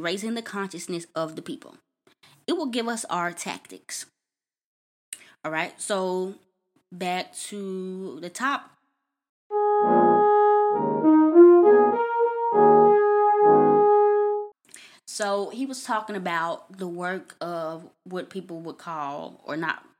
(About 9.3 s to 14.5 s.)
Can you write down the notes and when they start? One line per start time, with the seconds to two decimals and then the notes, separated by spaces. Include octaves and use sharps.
9.52 G#4
9.82 A#1 A#2 G#3 B3
10.72 D#2 C#3 G#3 A#4
11.01 D#4
11.32 F4
11.61 B1 B2 A#3 G#4
11.91 A#4
12.22 A#4
12.52 D#2 D#3 F#3 A#3 G#4
13.42 F#2 D#3 G#3 B3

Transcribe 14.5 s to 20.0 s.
so he was talking about the work of what people would call, or not,